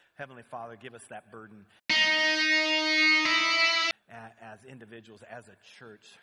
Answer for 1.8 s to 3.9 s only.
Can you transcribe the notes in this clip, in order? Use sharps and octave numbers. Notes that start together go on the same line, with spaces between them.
D#4
E4